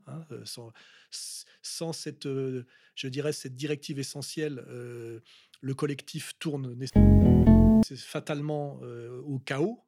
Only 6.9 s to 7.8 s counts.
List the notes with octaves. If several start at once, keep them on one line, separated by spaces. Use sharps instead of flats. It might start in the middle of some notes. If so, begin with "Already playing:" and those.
F#1 G#3
E2 B2
F1 A3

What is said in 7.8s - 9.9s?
fatalement euh, au chaos.